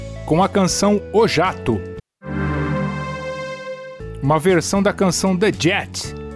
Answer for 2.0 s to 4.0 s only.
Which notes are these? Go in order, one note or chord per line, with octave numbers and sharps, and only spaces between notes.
D#2 D3 G3 C5
C5
C5
C5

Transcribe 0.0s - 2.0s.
com a canção O Jato,